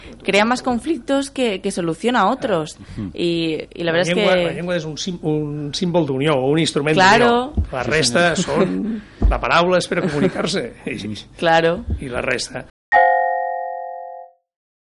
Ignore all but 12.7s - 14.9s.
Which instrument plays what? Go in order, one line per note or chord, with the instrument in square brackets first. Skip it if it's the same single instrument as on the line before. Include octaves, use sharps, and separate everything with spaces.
[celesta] C5 F5 F#5 G#5 A#6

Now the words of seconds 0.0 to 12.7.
crea más conflictos que, que soluciona otros. Y, y la verdad es que... la llengua és un, sim, un símbol d'unió o un instrument Claro. D'unió. La resta són... La paraula és per a comunicar-se. I, Claro. I la resta.